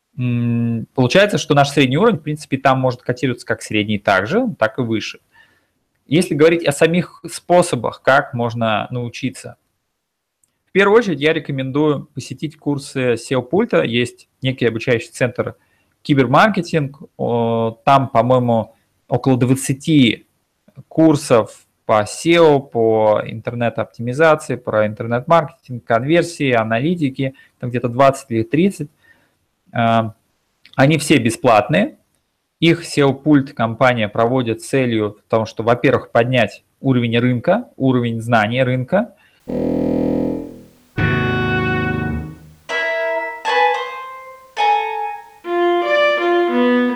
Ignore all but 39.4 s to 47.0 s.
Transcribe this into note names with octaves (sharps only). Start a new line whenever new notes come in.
E1
D#2 G#2 C3 F#4
E4 A#4 E5
B4 C5 G#5 A5
C5
A4 G#5 A#5
F4
D5
F4
B3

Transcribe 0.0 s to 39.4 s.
получается, что наш средний уровень, в принципе, там может котироваться как средний также, так и выше. Если говорить о самих способах, как можно научиться, в первую очередь я рекомендую посетить курсы SEO-пульта. Есть некий обучающий центр кибермаркетинг. Там, по-моему, около 20 курсов по SEO, по интернет-оптимизации, про интернет-маркетинг, конверсии, аналитики, там где-то 20 или 30. А, они все бесплатные. Их SEO-пульт компания проводит целью в том, что, во-первых, поднять уровень рынка, уровень знания рынка,